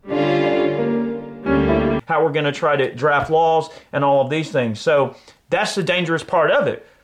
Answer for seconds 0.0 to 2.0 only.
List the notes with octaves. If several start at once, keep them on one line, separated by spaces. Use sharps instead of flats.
D3 G3 C#4 D4 F4
D4
A#3
D2 D3 G3 A#3 C#4
E4